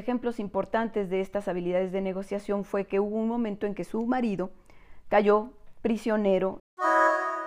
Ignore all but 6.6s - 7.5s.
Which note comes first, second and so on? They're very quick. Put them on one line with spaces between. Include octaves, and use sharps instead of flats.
F#4 D#5 E4 C#5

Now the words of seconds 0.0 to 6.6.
ejemplos importantes de estas habilidades de negociación fue que hubo un momento en que su marido cayó prisionero